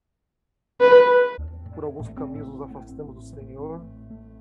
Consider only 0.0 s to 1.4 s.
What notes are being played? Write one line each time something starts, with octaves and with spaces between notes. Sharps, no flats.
B4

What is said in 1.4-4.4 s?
por alguns caminhos, nos afastemos do Senhor,